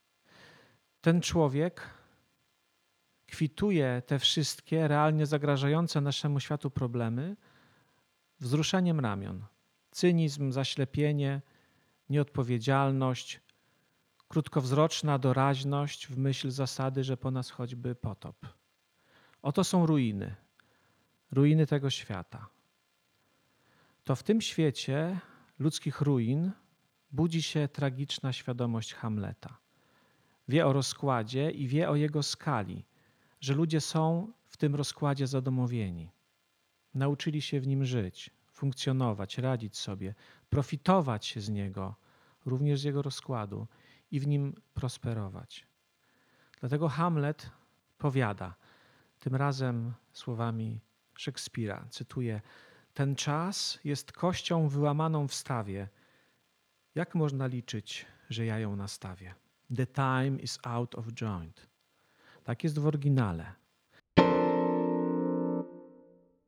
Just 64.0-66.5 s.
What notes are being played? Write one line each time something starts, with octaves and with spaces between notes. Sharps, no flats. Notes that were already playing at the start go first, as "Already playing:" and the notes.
F3 C4 D4 A4 A#4 C5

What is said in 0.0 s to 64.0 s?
Ten człowiek kwituje te wszystkie realnie zagrażające naszemu światu problemy wzruszeniem ramion. Cynizm, zaślepienie, nieodpowiedzialność, krótkowzroczna doraźność w myśl zasady, że po nas choćby potop. Oto są ruiny, ruiny tego świata. To w tym świecie ludzkich ruin budzi się tragiczna świadomość Hamleta. Wie o rozkładzie i wie o jego skali, że ludzie są w tym rozkładzie zadomowieni. Nauczyli się w nim żyć, funkcjonować, radzić sobie, profitować z niego, również z jego rozkładu i w nim prosperować. Dlatego Hamlet powiada, tym razem słowami Szekspira, cytuję: Ten czas jest kością wyłamaną w stawie. Jak można liczyć, że ja ją nastawię? The time is out of joint. Tak jest w oryginale.